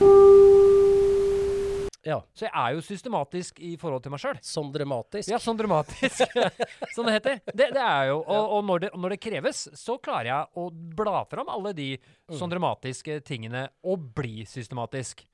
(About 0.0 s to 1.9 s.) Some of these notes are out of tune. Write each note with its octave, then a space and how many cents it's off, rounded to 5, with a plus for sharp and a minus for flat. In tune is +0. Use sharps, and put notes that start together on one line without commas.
G4 +20